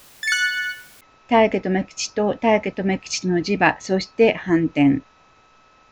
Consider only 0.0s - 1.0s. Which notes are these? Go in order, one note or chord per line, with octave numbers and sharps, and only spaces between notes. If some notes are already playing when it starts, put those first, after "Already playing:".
F#6 A6 C#7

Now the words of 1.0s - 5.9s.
大家留吉と大家留吉の磁場、そして反転。